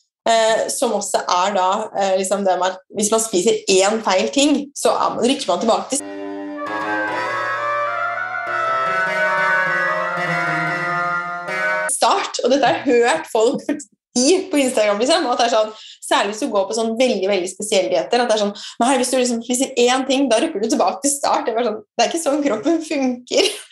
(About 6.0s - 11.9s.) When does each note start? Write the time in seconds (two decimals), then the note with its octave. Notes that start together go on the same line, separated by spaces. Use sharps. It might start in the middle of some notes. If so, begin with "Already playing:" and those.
Already playing: G2
6.57 D5
6.66 G#2 C#5
6.81 G#2 C5
7.07 B2 B4
7.12 A#2
7.26 C#5
7.57 D5
7.86 F5
7.96 E5
8.01 F5
8.16 F#5
8.31 F5
8.46 A#2 E5
8.67 C3
8.86 F#3
9.06 F#3 D#5
9.27 D5
9.37 F#3
9.47 C#5
9.66 F3 C#5
9.87 D#5
10.00 E5
10.07 F5
10.17 F3
10.26 E3 F5
10.47 D#3
10.60 E3
10.67 F3
11.47 F#3 D#5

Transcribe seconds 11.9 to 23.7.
start. Og dette har jeg hørt folk i på Instagram. Liksom, at det er sånn, Særlig hvis du går på sånn veldig veldig spesielle dietter. at det er sånn, nei, Hvis du liksom spiser én ting, da rykker du tilbake til start. Det er, sånn, det er ikke sånn kroppen funker.